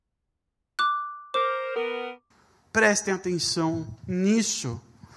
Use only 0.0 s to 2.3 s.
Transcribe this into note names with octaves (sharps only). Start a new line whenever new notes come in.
D6 F#6
A#4 C5 D6
B3 A#4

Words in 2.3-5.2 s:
Prestem atenção nisso.